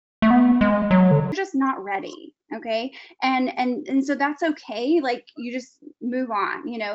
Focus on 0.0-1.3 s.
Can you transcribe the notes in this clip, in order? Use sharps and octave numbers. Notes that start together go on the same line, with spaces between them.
A3
B3
G#3
F#3
D3